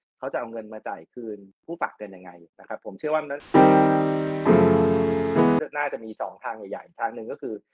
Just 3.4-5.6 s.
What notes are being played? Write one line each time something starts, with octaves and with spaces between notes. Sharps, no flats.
D#3 G3 C4 D#4 G4
F#2 C#3 F3 A3
E3 G#3 B3